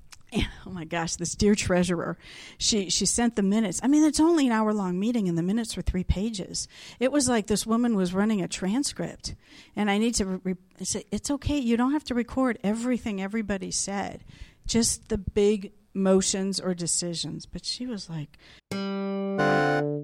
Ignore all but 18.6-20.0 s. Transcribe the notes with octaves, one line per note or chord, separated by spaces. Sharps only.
G3
D3 C4 F4 F#5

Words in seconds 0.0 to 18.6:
oh my gosh, this dear treasurer, she she sent the minutes. I mean, it's only an hour long meeting, and the minutes were three pages. It was like this woman was running a transcript, and I need to re- say it's okay. You don't have to record everything everybody said, just the big motions or decisions. But she was like,